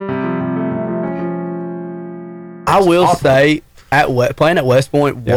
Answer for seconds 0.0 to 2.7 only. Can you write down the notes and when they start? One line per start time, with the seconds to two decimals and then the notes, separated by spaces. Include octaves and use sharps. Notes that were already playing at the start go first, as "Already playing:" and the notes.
Already playing: G3
0.09 C3
0.24 F3
0.41 C3
0.56 A3
0.71 C3
0.88 F3
1.03 C#4
1.19 F3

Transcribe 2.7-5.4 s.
I will awful. say at we- playing at West Point Yeah.